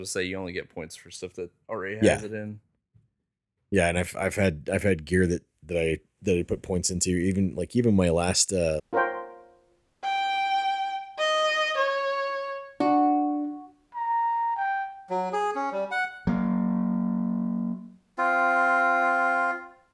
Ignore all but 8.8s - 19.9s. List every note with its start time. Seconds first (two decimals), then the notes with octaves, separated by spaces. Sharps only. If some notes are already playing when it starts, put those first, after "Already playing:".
8.93 F4 A#4 C5 C#5 G5
10.04 G5
11.19 D#5
11.77 C#5
12.80 D4 F#4
13.95 A#5
14.56 G5
15.10 F#3
15.33 G#4
15.55 C#4
15.72 G3
15.91 F#5
16.27 F#3 A#3
18.18 C4 F4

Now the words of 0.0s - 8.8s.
say you only get points for stuff that already has Yeah. it in. Yeah, and I've I've had I've had gear that that I that I put points into. Even like even my last uh